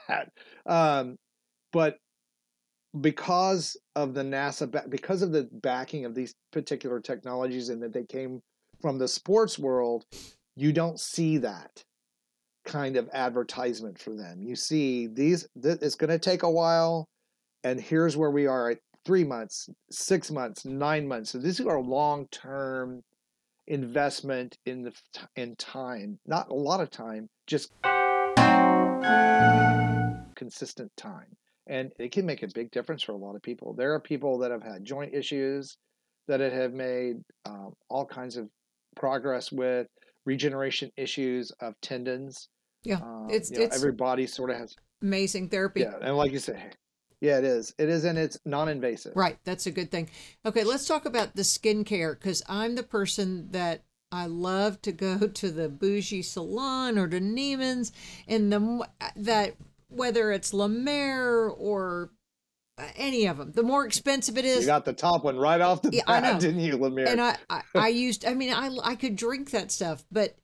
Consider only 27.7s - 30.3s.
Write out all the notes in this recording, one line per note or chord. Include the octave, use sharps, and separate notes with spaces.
G4 C5 F#5
F#3 C4 D#4 F#4
A3 F#5 G#6
A#1